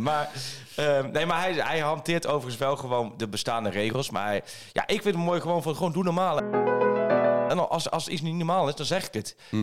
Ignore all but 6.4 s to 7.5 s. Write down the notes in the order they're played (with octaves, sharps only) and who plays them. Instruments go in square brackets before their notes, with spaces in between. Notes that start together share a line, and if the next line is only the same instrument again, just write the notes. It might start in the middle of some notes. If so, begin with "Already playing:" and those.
Already playing: [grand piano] B2 G#3
B2 G#4
B4
G#3 B4
E5
B2 D5
E5
D5